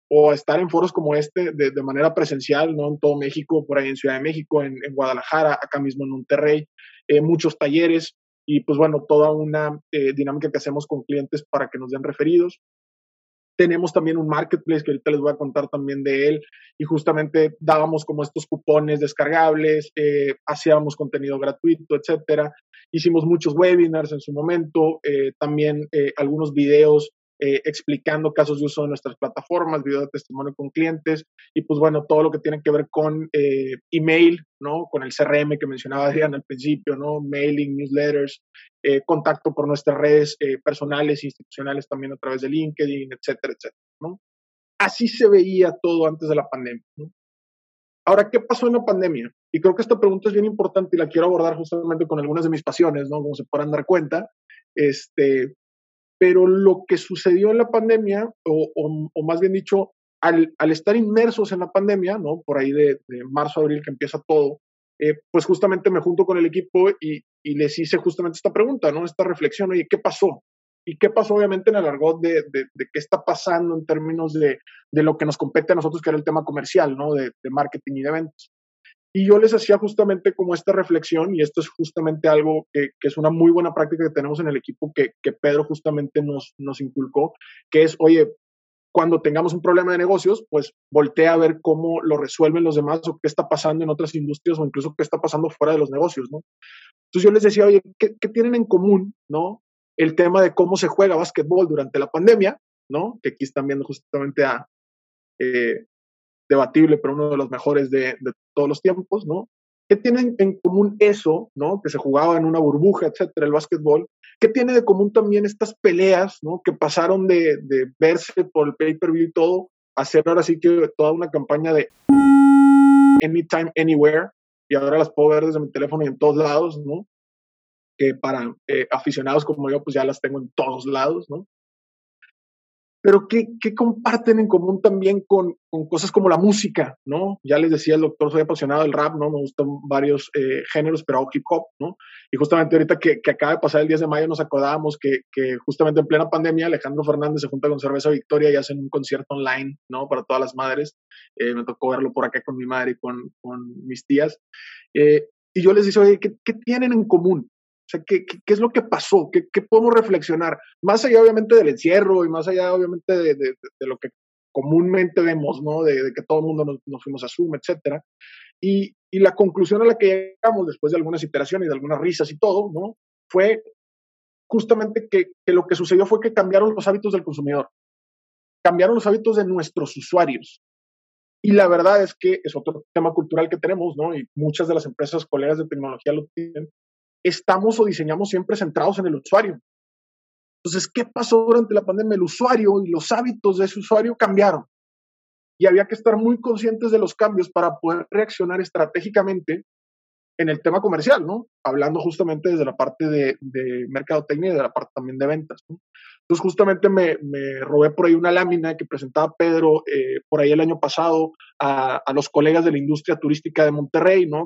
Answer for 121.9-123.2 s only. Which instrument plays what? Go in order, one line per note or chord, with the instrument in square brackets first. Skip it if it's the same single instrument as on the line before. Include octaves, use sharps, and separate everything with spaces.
[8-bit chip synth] C#4